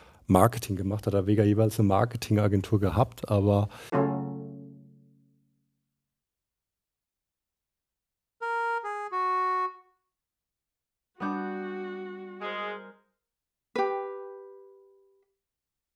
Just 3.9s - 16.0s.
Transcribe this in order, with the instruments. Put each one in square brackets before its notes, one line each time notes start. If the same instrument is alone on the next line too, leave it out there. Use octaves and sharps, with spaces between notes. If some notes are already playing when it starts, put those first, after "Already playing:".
[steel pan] C#3 F#3 A3 C#4 F4 A4
[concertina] A#4
G#4
F#4
[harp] G3 F#6 G6 [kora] B3 D4 [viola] F#4
[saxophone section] G#3 [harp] A#4 C5
[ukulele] G4 B4